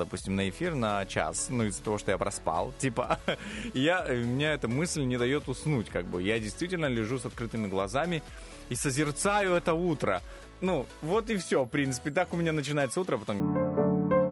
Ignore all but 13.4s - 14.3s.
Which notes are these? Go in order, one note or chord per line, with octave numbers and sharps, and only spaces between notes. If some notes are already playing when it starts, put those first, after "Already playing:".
Already playing: F#2 D3 A3
C5
F#2 D3 A3 D4
C5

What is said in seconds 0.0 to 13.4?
допустим, на эфир на час, ну, из-за того, что я проспал. Типа, я, меня эта мысль не дает уснуть, как бы. Я действительно лежу с открытыми глазами и созерцаю это утро. Ну, вот и все, в принципе. Так у меня начинается утро, потом